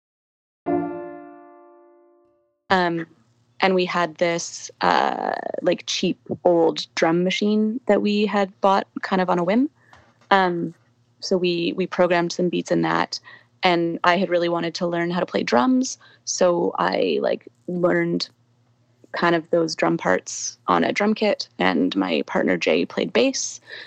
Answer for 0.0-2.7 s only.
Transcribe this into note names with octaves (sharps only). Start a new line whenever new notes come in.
D4 F4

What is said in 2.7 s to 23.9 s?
Um, and we had this uh, like cheap old drum machine that we had bought kind of on a whim. Um, so we we programmed some beats in that, and I had really wanted to learn how to play drums. So I like learned kind of those drum parts on a drum kit, and my partner Jay played bass.